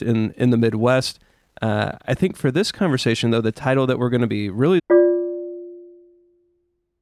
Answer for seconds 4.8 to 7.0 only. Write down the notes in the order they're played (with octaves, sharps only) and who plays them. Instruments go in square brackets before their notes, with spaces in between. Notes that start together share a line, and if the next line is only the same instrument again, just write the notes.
[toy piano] F4 D5 D6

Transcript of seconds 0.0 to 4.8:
in in the Midwest. Uh, I think for this conversation, though, the title that we're going to be really